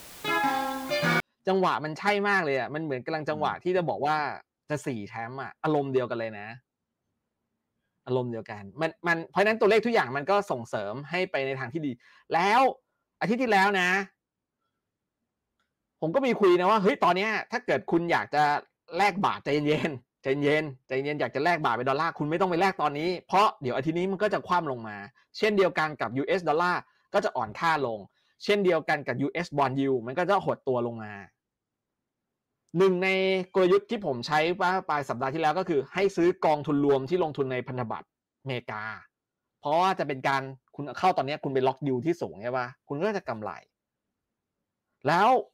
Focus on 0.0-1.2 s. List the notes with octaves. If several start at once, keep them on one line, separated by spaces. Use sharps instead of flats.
E4 G#4
C4
F4 D5
E3 A#3 F#4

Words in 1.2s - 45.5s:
จังหวะมันใช่มากเลยอะมันเหมือนกำลังจังหวะที่จะบอกว่าจะสี่แชมป์อะอารมณ์เดียวกันเลยนะอารมณ์เดียวกันมันมันเพราะนั้นตัวเลขทุกอย่างมันก็ส่งเสริมให้ไปในทางที่ดีแล้วอาทิตย์ที่แล้วนะผมก็มีคุยนะว่าเฮ้ยตอนเนี้ยถ้าเกิดคุณอยากจะแลกบาทใจเย็นใจเย็นใจเย็นอยากจะแลกบาทเป็นดอลลาร์คุณไม่ต้องไปแลกตอนนี้ เพราะเดี๋ยวอาทิตย์นี้มันก็จะคว่ำลงมา เช่นเดียวกันกับ US ดอลลาร์ ก็จะอ่อนค่าลง เช่นเดียวกันกับ US bond yield มันก็จะหดตัวลงมา หนึ่งในกลยุทธ์ที่ผมใช้ปลายสัปดาห์ที่แล้วก็คือ ให้ซื้อกองทุนรวมที่ลงทุนในพันธบัตรอเมริกาเพราะว่าจะเป็นการคุณเข้าตอนนี้คุณไปล็อกดิวที่สูงใช่ปะคุณก็จะกำไรแล้ว